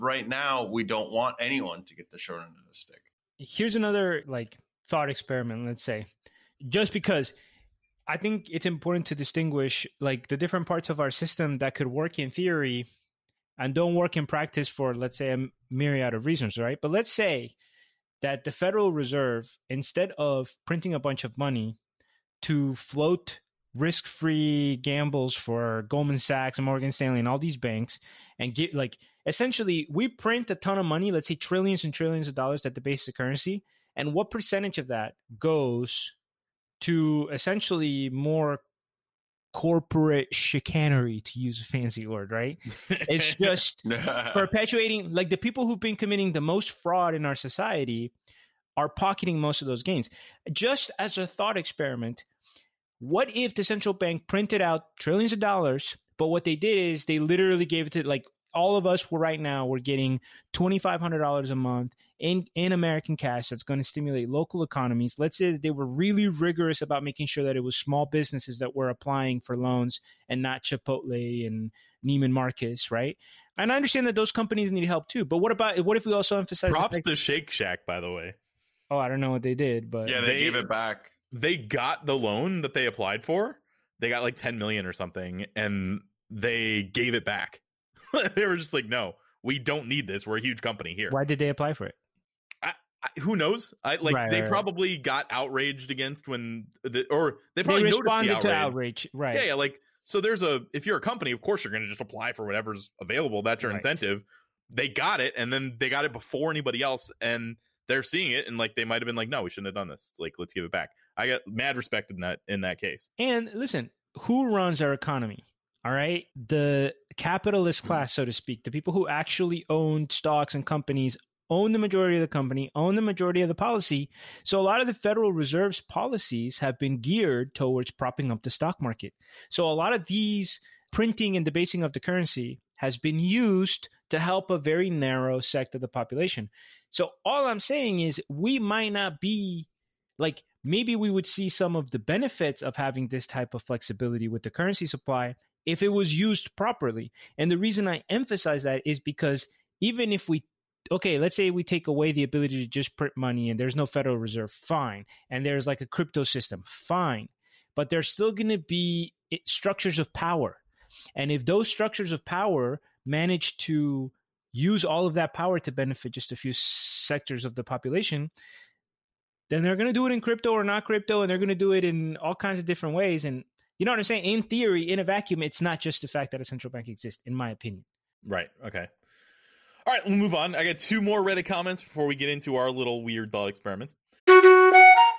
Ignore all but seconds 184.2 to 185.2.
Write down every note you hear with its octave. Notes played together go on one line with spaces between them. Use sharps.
F#4
F#4
F#5
A#5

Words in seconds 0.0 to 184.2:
right now we don't want anyone to get the short end of the stick. Here's another like thought experiment, let's say. Just because I think it's important to distinguish like the different parts of our system that could work in theory and don't work in practice for let's say a myriad of reasons, right? But let's say that the Federal Reserve instead of printing a bunch of money to float risk-free gambles for Goldman Sachs and Morgan Stanley and all these banks and get like essentially we print a ton of money, let's say trillions and trillions of dollars at the basic currency, and what percentage of that goes to essentially more corporate chicanery to use a fancy word right? It's just perpetuating like the people who've been committing the most fraud in our society are pocketing most of those gains. Just as a thought experiment what if the central bank printed out trillions of dollars? But what they did is they literally gave it to like all of us were right now we're getting $2500 a month in in american cash that's going to stimulate local economies. Let's say that they were really rigorous about making sure that it was small businesses that were applying for loans and not chipotle and neiman marcus right? And i understand that those companies need help too but what about what if we also emphasize props to shake shack by the way. Oh i don't know what they did but yeah they, they gave it back they got the loan that they applied for they got like 10 million or something and they gave it back they were just like, no, we don't need this. We're a huge company here. Why did they apply for it? I, I, who knows? I like right, they right, probably right. got outraged against when the or they probably they responded the outrage. to outrage. Right. Yeah, yeah. Like so, there's a if you're a company, of course you're going to just apply for whatever's available. That's your incentive. They got it, and then they got it before anybody else, and they're seeing it, and like they might have been like, no, we shouldn't have done this. Like, let's give it back. I got mad respect in that in that case. And listen, who runs our economy? All right. The capitalist hmm. class, so to speak, the people who actually own stocks and companies own the majority of the company, own the majority of the policy. So a lot of the Federal Reserve's policies have been geared towards propping up the stock market. So a lot of these printing and debasing of the currency has been used to help a very narrow sect of the population. So all I'm saying is we might not be like maybe we would see some of the benefits of having this type of flexibility with the currency supply if it was used properly. And the reason I emphasize that is because even if we okay, let's say we take away the ability to just print money and there's no Federal Reserve, fine. And there's like a crypto system, fine. But there's still going to be eh, structures of power. And if those structures of power manage to use all of that power to benefit just a few sectors of the population, then they're going to do it in crypto or not crypto, and they're going to do it in all kinds of different ways. And you know what I'm saying? In theory, in a vacuum, it's not just the fact that a central bank exists, in my opinion. Right. Okay. All right, we'll move on. I got two more Reddit comments before we get into our little weird thought experiment.